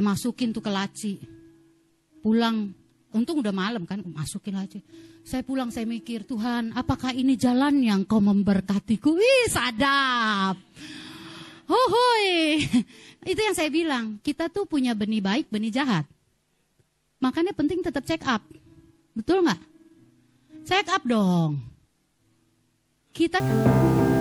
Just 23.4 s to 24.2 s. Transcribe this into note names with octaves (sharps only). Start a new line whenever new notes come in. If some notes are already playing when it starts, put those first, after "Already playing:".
Already playing: C3
A3
C2
E3
C3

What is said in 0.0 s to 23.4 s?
masukin tuh ke laci. Pulang Untung udah malam kan, masukin aja. Saya pulang saya mikir, Tuhan apakah ini jalan yang kau memberkatiku? Wih sadap. Hohoi. Itu yang saya bilang, kita tuh punya benih baik, benih jahat. Makanya penting tetap check up. Betul nggak? Check up dong. Kita